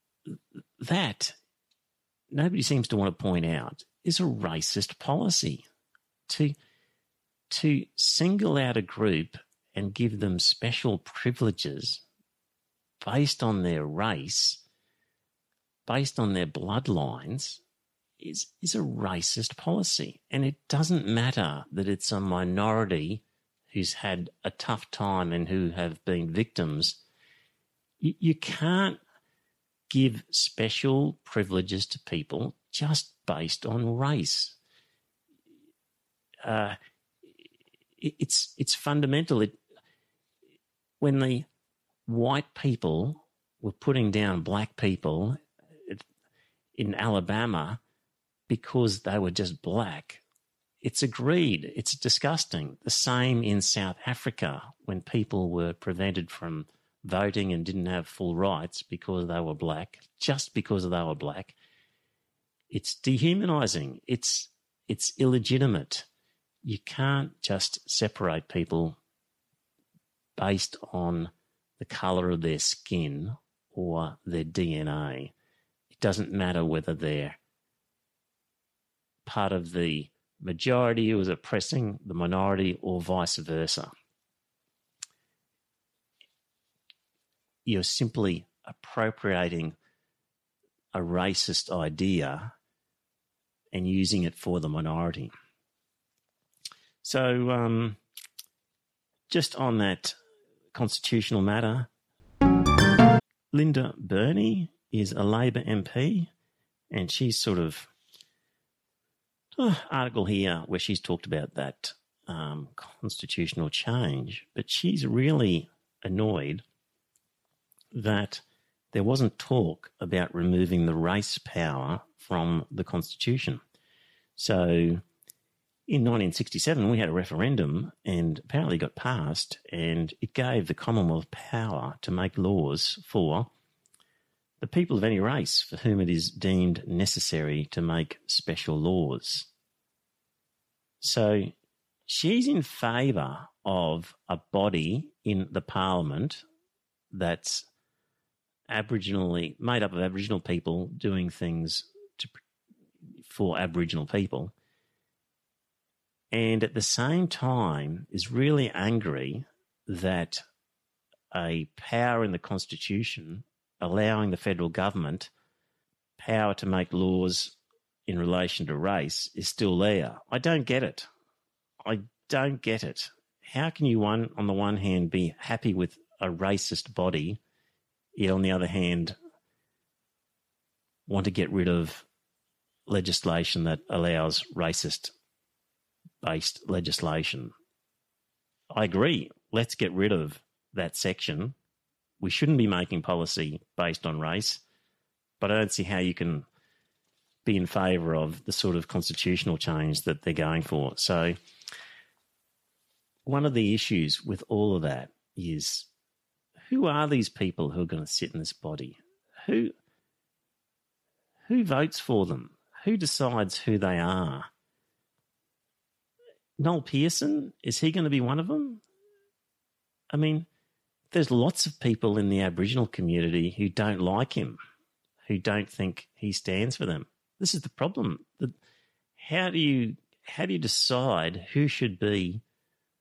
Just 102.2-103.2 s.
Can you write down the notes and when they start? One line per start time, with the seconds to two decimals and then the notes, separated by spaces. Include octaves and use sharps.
102.41 A1 F#3 C#4
102.66 D2 D6
102.78 A2 D#3 G3 G6 A6
102.99 B2 D3 F#3 A3 A#3 F5